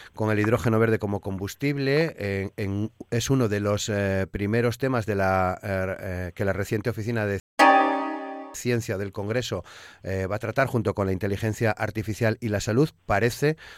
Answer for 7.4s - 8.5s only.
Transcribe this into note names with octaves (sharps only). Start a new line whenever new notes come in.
C#4 D#4 G4 D5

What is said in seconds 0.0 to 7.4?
con el hidrógeno verde como combustible. es uno de los eh, primeros temas de la, eh, que la reciente Oficina de